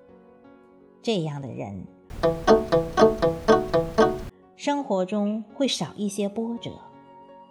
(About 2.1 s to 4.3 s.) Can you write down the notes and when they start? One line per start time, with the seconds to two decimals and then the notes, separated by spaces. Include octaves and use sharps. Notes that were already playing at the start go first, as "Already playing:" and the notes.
2.24 E3
2.48 A3 D#4 F#4
2.72 E3
2.98 A3 D#4 F#4
3.23 E3
3.48 A3 D#4 F#4
3.74 E3
3.98 A3 D#4 F#4